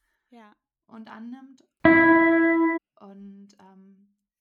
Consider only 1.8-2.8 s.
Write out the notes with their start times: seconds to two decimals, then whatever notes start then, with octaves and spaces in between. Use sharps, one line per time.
1.85 E4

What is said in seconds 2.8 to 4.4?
Und ähm,